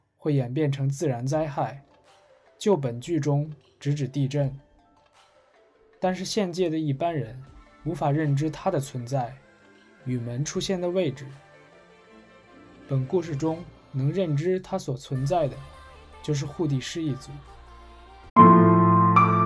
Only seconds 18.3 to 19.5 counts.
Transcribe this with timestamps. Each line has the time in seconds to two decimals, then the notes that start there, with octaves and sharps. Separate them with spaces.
18.36 A2 F3 A3 C6
19.16 D6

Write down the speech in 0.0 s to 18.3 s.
会演变成自然灾害。就本剧中，直指地震。但是现界的一般人无法认知它的存在与门出现的位置。本故事中能认知它所存在的，就是护地师一族。